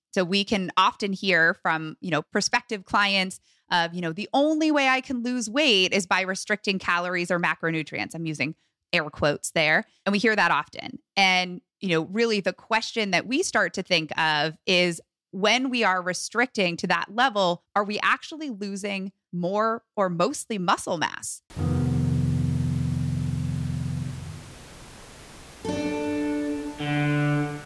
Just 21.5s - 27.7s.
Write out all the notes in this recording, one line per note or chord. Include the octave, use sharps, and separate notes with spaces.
F2 G#2 C3 D#3 F3 B3
D4 A4
D3